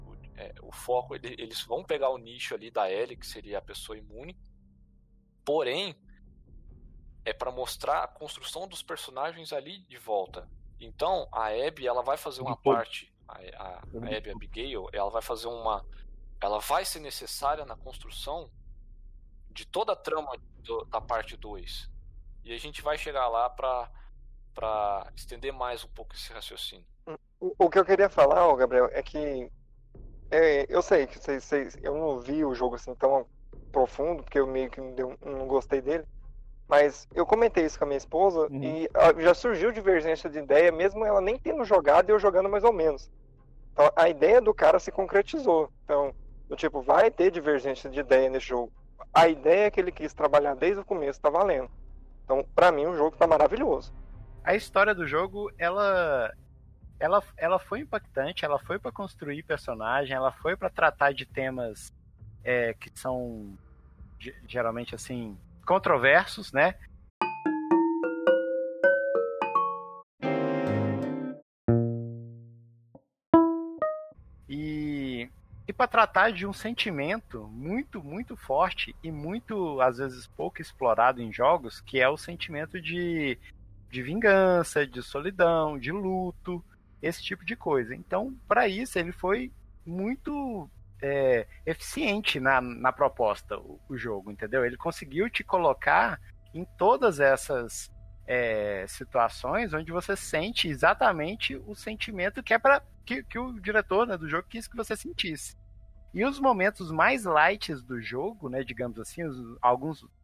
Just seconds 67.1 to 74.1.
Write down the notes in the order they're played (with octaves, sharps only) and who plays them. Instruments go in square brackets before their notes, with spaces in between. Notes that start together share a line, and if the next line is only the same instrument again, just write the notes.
[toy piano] A5
D#4
E4
B4
C5
C#5
A#4
A5
C#6
[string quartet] D3 A#3 C#4 [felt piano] D#3 E4 G4 [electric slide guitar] C4
[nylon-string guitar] G#2
D4
[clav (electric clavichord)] A#2
E4
D#5